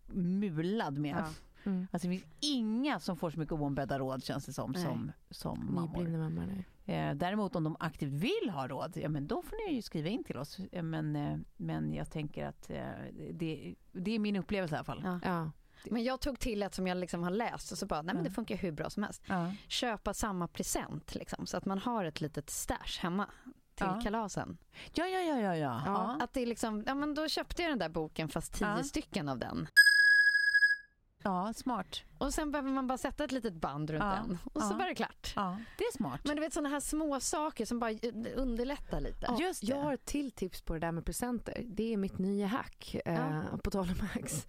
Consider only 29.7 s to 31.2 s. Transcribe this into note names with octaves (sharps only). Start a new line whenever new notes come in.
G#6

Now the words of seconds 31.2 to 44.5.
ja smart. Och sen behöver man bara sätta ett litet band runt Ja. den och så Ja. var det klart. Ja, det är smart. Men du vet sådana här små saker som bara underlättar lite. Ja, Just det. Jag har ett till tips på det där med presenter. Det är mitt nya hack, eh, på tal om hacks.